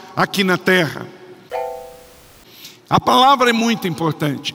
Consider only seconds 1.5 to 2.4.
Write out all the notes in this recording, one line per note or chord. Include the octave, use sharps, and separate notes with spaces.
B4 C5 E5 F#5 G5 A5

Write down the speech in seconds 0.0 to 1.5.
aqui na terra.